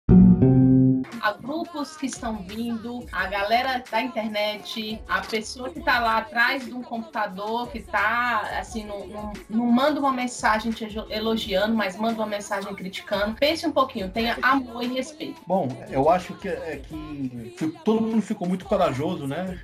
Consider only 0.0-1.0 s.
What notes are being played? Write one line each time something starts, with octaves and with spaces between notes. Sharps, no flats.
A#1 F#3
C3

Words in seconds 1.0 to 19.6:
a grupos que estão vindo, a galera da internet, a pessoa que está lá atrás de um computador, que está, assim, não, não, não manda uma mensagem te elogiando, mas manda uma mensagem criticando. Pense um pouquinho, tenha amor e respeito. Bom, eu acho que, é que todo mundo ficou muito corajoso, né?